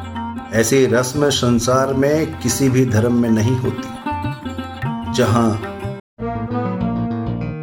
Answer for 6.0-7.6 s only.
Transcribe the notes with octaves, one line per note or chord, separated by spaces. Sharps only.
A#1 A#3
A2
A2 B3
F#3
A#1 A#3
A2
A2
A#1
D#3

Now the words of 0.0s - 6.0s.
ऐसी रस्म संसार में किसी भी धर्म में नहीं होती। जहाँ